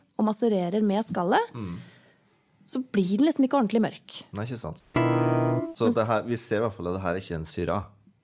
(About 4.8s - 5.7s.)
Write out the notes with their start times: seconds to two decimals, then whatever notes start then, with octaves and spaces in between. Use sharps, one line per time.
4.96 B2 D#3 D4 E4 F4 E5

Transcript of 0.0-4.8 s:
og massererer med skallet, så blir den liksom ikke ordentlig mørk. Nei, ikke sant.